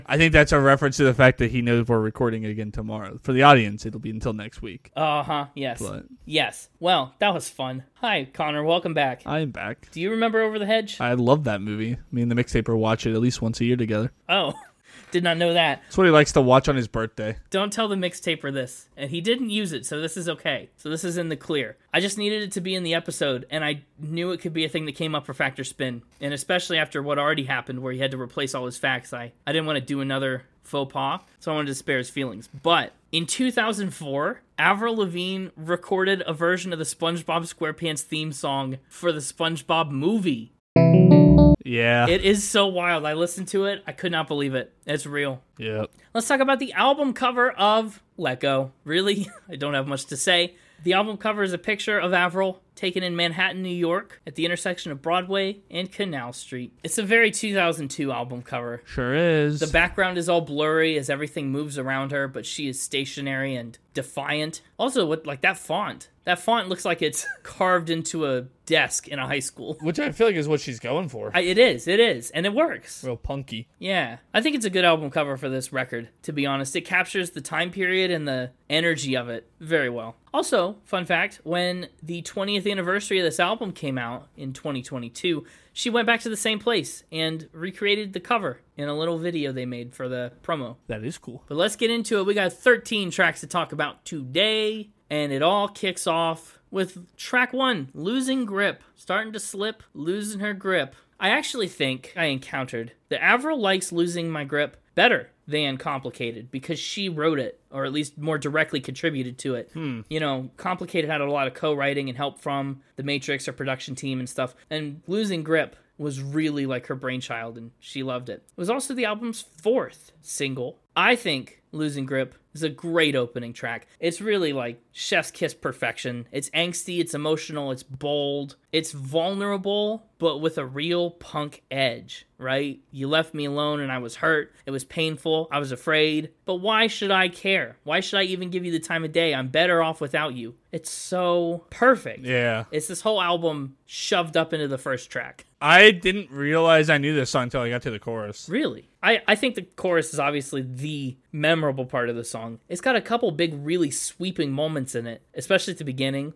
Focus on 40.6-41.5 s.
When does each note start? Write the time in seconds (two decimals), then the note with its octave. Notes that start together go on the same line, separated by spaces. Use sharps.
40.76 C3 E3 E4
40.94 F#3
41.11 D3 F#3 D4
41.28 C2
41.38 D4